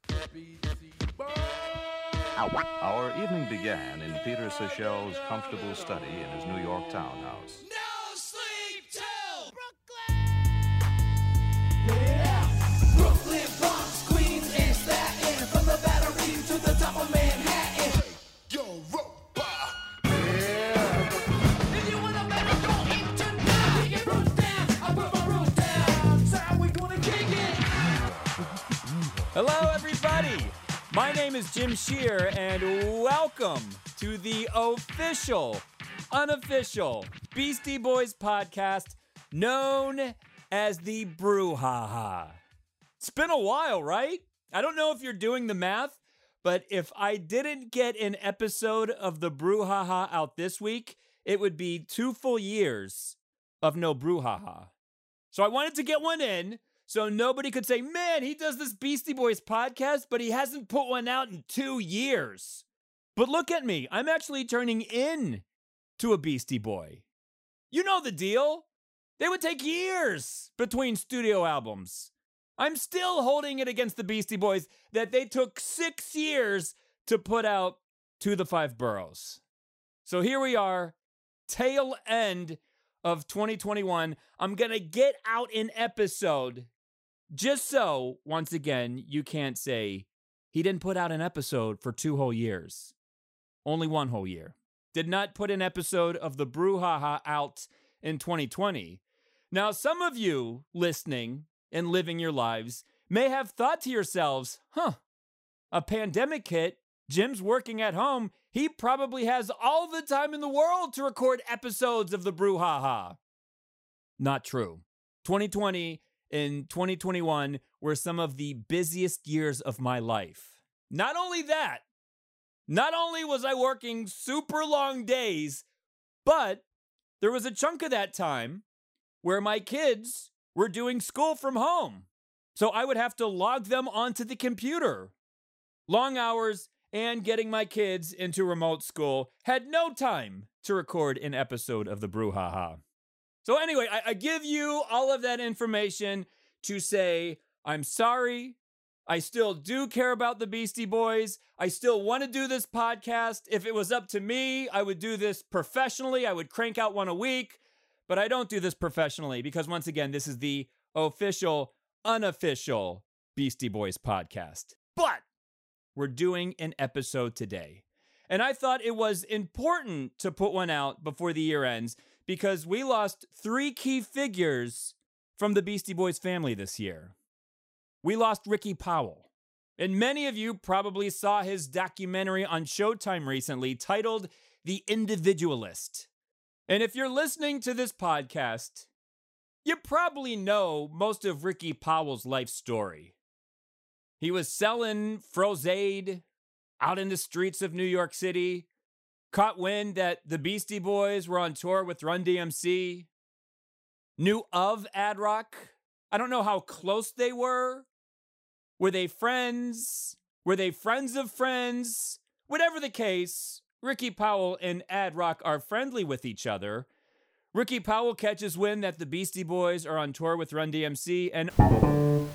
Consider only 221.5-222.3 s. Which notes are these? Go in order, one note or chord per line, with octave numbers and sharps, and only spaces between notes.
F#2
A2
D3